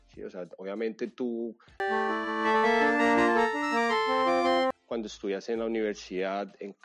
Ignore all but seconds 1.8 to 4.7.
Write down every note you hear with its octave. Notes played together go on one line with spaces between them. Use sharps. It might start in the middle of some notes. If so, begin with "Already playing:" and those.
Already playing: G4 D5
A3
E4
A3
A4 E5
D5
A#3 E5
D4 A5
A#3 A#5
F4 A#5
A5
A4 A#5
D4
E6
A#3 D6
A4 C6
C4
F4 D6
C4 C6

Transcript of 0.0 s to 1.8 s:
¿sí? O sea, obviamente tú